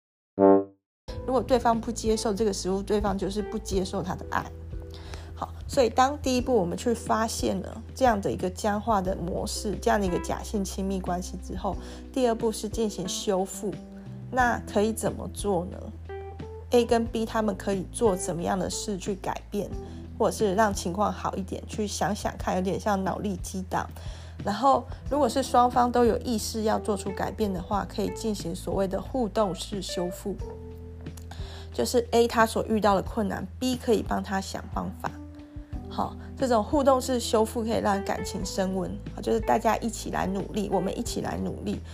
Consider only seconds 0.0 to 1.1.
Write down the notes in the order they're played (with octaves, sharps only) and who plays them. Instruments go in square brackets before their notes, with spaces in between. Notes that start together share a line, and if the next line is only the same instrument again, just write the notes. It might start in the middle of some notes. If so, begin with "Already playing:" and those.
[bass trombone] G2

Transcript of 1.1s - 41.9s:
如果对方不接受这个食物，对方就是不接受他的爱。好，所以当第一步我们去发现了这样的一个僵化的模式，这样的一个假性亲密关系之后，第二步是进行修复。那可以怎么做呢？A 跟 B 他们可以做怎么样的事去改变，或者是让情况好一点，去想想看，有点像脑力激荡。然后，如果是双方都有意识要做出改变的话，可以进行所谓的互动式修复，就是 A 他所遇到的困难，B 可以帮他想方法。好，这种互动式修复可以让感情升温，就是大家一起来努力，我们一起来努力，